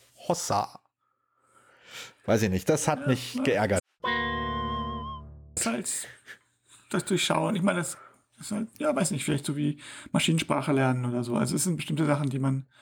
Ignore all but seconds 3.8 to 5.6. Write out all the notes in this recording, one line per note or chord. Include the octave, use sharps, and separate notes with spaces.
D2 A2 A#3 F#4 B4 C6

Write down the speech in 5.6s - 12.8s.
Das, halt das Durchschauen. Ich meine, das ist halt, ja, weiß nicht, vielleicht so wie Maschinensprache lernen oder so. Also es sind bestimmte Sachen, die man,